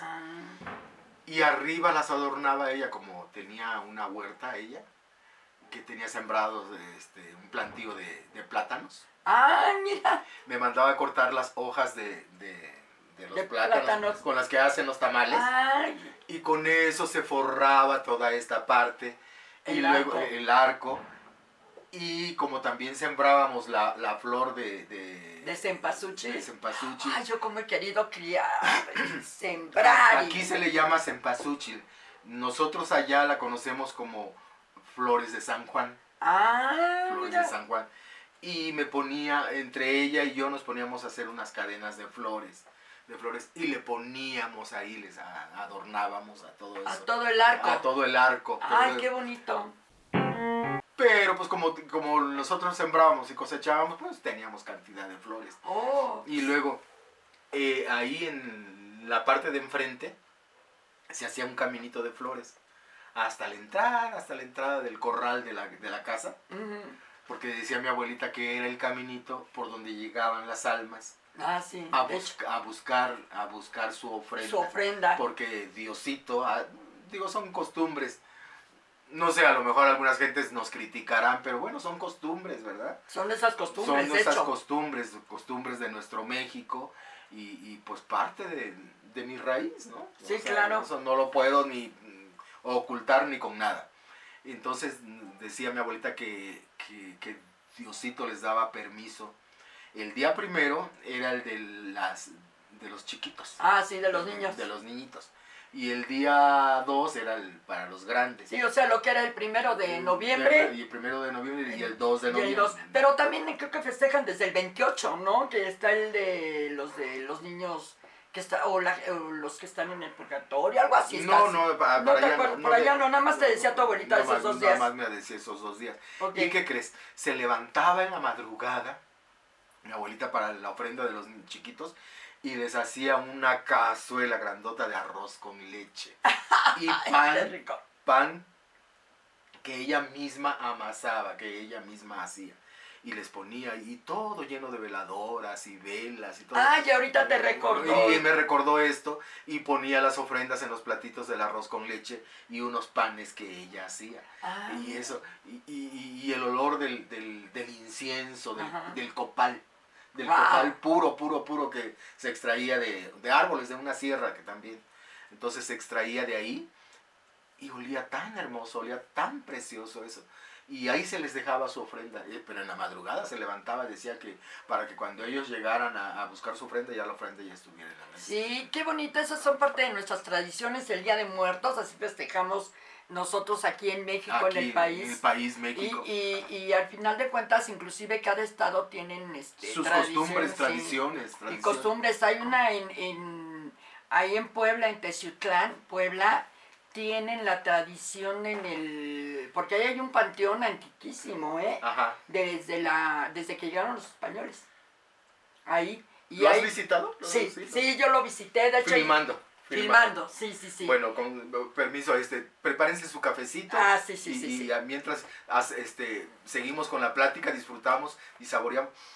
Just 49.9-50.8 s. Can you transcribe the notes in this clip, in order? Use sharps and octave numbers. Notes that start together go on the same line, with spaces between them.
C#3 E3 F#3 A3 C4
A#3
C#3 C#4 G4